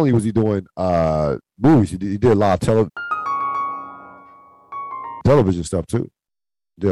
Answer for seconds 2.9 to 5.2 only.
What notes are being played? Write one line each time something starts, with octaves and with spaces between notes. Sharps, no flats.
F6
D#6
C#6
C#6
C#6
C#6
C6
A#5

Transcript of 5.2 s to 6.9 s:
television stuff too. Did